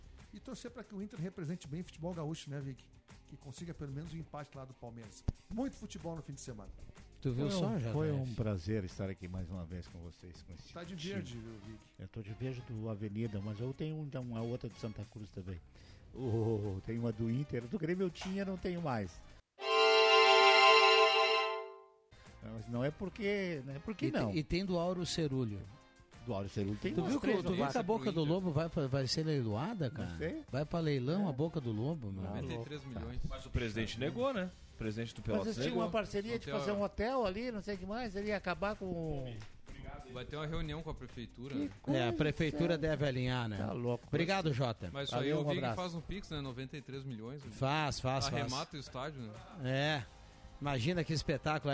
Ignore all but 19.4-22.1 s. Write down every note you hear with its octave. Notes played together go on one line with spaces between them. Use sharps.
G4 A4 E5 C6 E6 F6